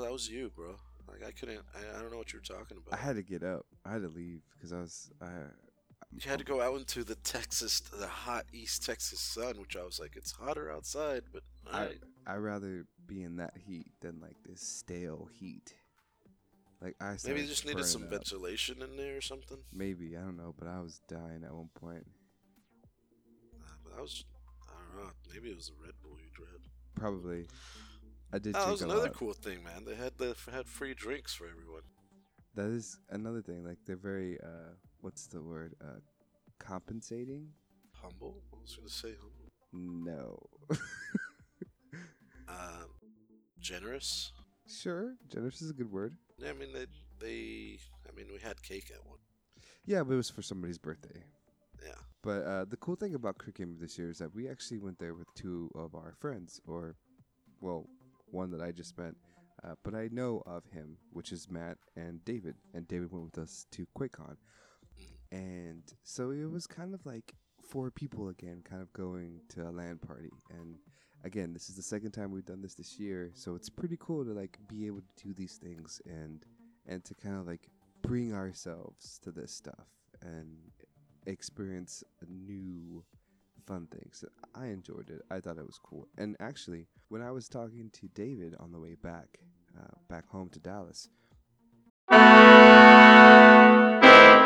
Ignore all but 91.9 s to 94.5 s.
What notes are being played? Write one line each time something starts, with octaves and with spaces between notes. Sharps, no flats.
A3 B3 F#4
D#3 A3 B3 C4 E4 G4